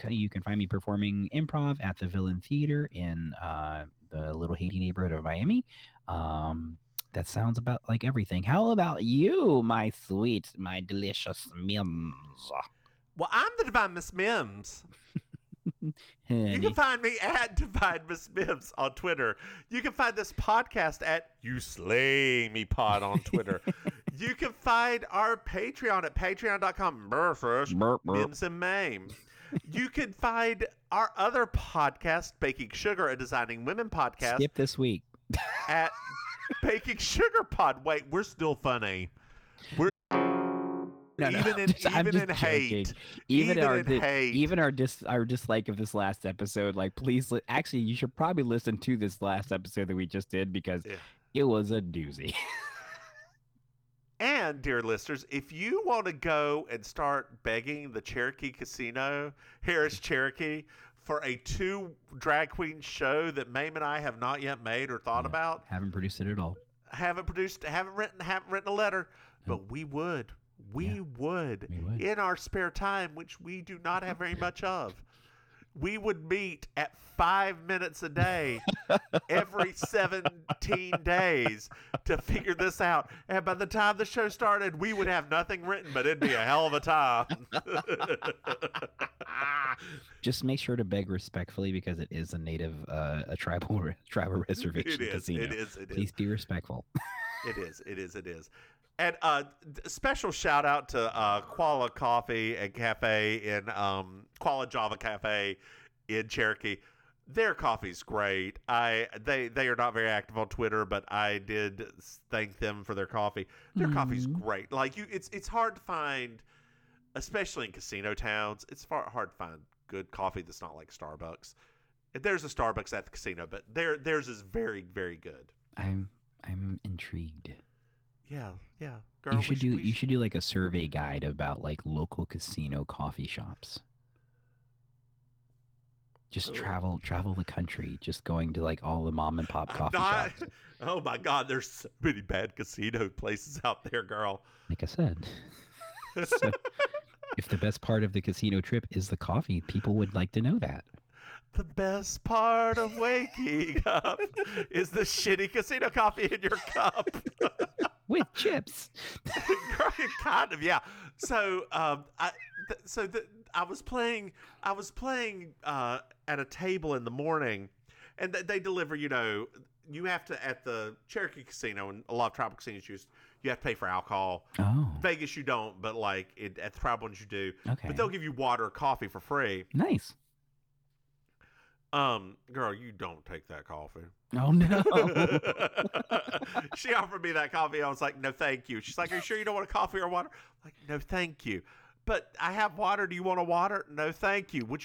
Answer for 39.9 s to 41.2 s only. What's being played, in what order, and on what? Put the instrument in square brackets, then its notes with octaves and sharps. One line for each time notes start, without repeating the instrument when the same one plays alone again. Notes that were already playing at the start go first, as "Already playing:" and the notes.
[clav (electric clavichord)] F#2 C#3 F3